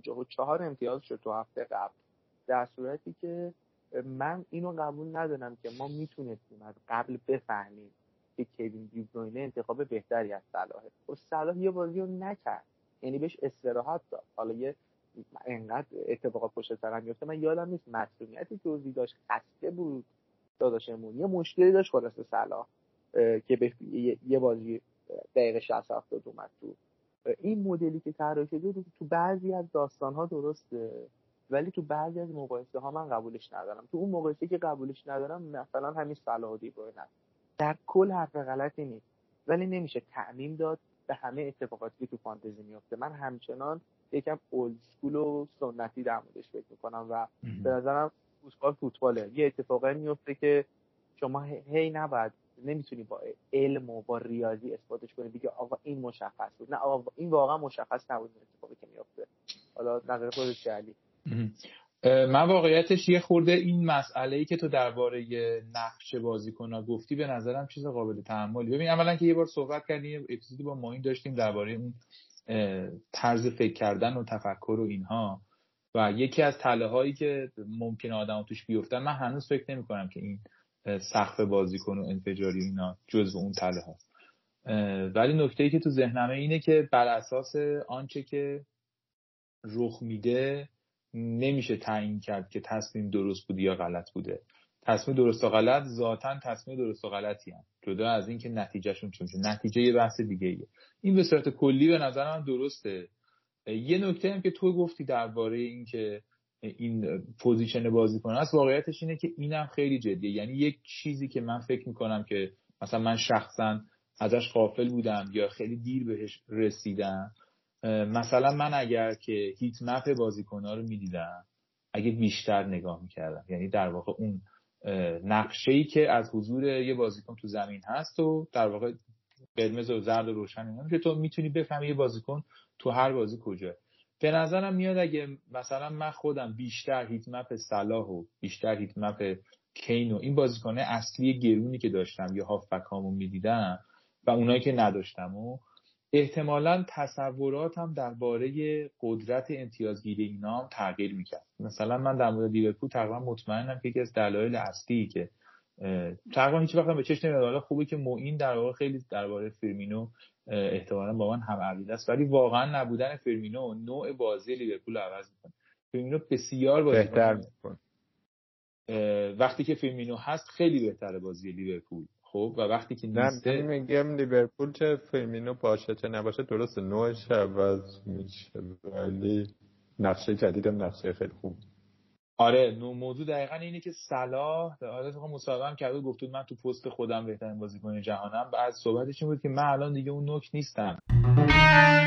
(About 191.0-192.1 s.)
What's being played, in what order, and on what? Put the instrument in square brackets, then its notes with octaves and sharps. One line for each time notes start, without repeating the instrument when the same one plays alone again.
[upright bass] A#2
B2
D3
[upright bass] D#3 [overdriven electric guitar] D#4
[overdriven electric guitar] D4